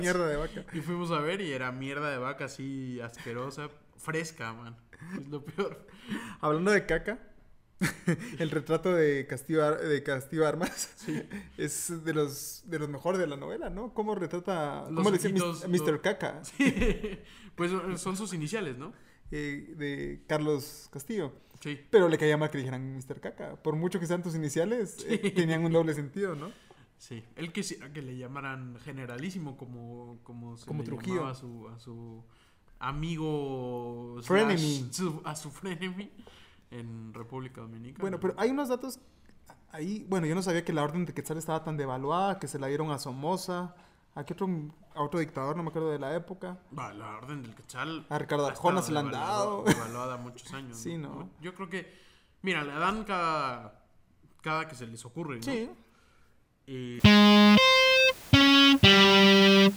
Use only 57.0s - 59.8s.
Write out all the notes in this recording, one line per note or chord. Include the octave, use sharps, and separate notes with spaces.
G#3
C5
C#4
G3